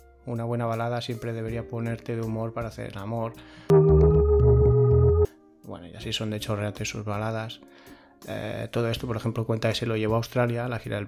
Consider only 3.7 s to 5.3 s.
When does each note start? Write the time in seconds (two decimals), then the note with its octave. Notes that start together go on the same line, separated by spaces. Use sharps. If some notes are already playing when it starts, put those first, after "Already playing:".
Already playing: D#3 G4
3.89 D2
4.01 G#4
4.15 D2
4.40 B2
4.66 B2
4.91 E2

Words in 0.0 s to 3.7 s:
una buena balada siempre debería ponerte de humor para hacer el amor,